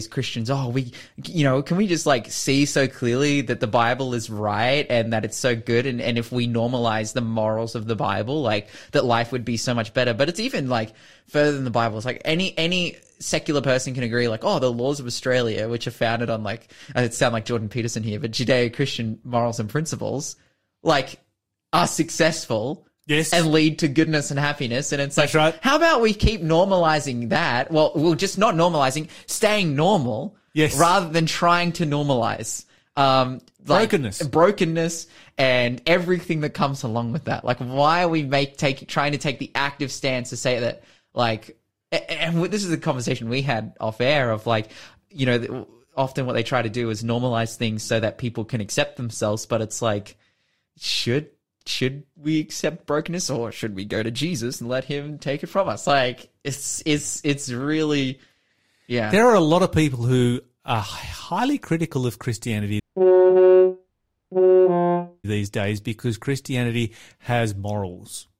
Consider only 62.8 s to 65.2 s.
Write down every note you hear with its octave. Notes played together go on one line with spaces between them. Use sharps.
F#3
F#3
F#3
F3